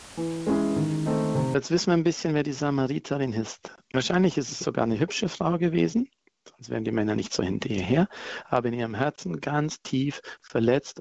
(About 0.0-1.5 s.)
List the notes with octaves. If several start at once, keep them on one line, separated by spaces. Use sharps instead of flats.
E3
G#3 C#4 E4 G#4
D#3
A3 C4 D#4
C3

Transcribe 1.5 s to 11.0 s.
jetzt wissen wir ein bisschen, wer die Samariterin ist. Wahrscheinlich ist es sogar eine hübsche Frau gewesen sonst wären die Männer nicht so hinterher, aber in ihrem Herzen ganz tief verletzt